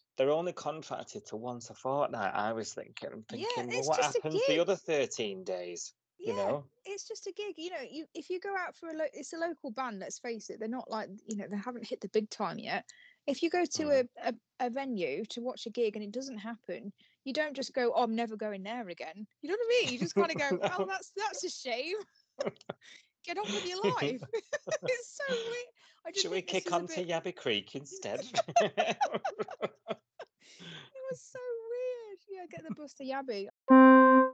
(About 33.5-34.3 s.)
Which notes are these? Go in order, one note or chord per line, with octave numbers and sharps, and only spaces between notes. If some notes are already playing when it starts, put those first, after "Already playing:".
C4 C5